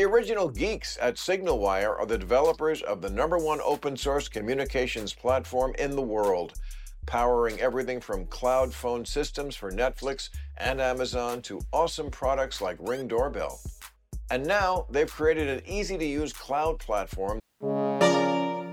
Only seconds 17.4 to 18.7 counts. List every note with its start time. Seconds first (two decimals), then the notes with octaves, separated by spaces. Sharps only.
17.63 C#3 G#3
18.01 F3 C#4 A#4 D5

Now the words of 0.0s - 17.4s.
original geeks at SignalWire are the developers of the number one open source communications platform in the world, powering everything from cloud phone systems for Netflix and Amazon to awesome products like Ring Doorbell. And now they've created an easy to use cloud platform